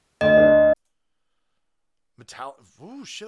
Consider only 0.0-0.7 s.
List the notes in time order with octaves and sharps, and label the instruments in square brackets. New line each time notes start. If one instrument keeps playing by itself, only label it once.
[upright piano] D2 [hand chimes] D#5
[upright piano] D4